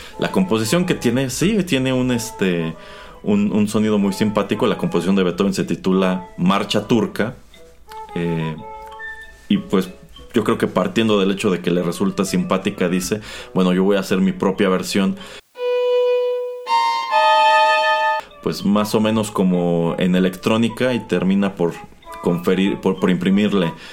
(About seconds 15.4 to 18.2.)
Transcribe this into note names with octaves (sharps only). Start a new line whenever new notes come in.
B4
A#5 C6
D#5 A5